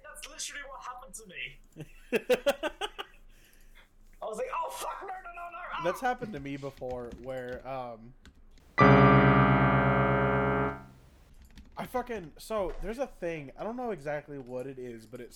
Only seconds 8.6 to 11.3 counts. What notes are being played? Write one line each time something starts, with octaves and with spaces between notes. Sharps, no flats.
C2 C#3 D6 B6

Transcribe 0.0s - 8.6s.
That's literally what happened to me. I was like, oh fuck, no, no, no, no. ah! That's happened to me before where um